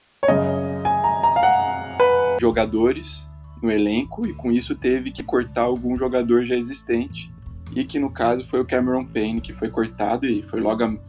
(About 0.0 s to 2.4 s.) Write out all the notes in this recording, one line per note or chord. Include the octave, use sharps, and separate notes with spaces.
C#5
F#2 C#3 D#5
G#5
A#5
A#5
F5
F#5
B4